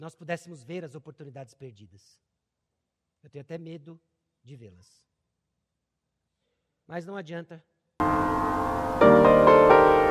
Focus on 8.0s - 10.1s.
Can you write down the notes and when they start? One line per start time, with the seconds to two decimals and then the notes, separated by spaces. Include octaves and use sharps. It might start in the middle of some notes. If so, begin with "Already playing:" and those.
Already playing: G1 F2 D#3 C5
9.01 D#2 D#3 G3 A#3 D4 A#4 D5
9.24 C5 D#5
9.47 A4 C5
9.70 G4 A#4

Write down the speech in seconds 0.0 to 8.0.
nós pudéssemos ver as oportunidades perdidas. Eu tenho até medo de vê-las. Mas não adianta